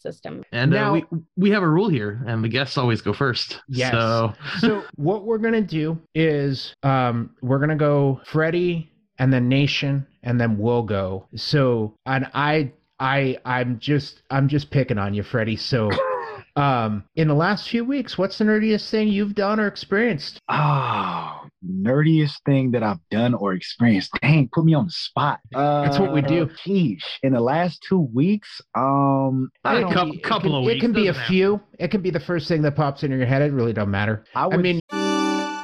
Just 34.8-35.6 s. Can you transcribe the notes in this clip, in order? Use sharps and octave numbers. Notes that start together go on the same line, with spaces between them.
G3 C#4 D#4 D5 A5 D6 F#6